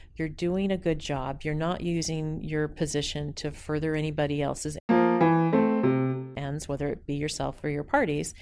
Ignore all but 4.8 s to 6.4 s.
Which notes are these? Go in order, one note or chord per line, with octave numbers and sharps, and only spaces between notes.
F3 A#3
E3
A3 C4
C3